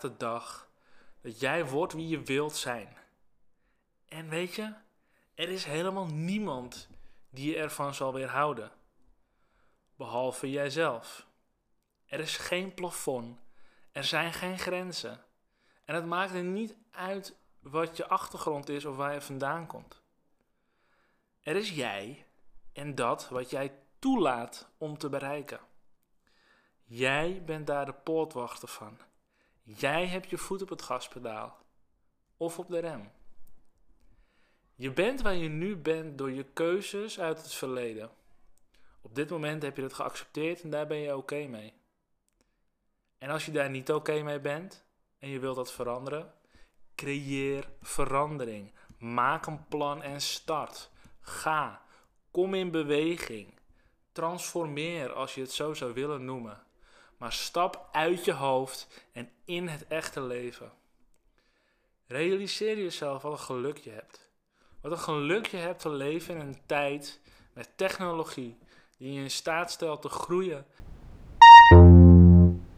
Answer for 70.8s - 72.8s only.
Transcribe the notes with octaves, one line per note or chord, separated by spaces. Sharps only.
A#5
F2